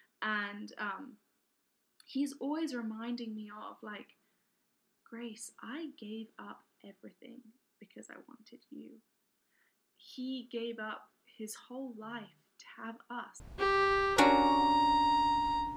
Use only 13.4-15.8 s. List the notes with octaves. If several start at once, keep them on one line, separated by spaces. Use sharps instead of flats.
G4
C#4 D4 F#4 A#5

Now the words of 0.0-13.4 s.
And um, he's always reminding me of, like, Grace, I gave up everything because I wanted you. He gave up his whole life to have us.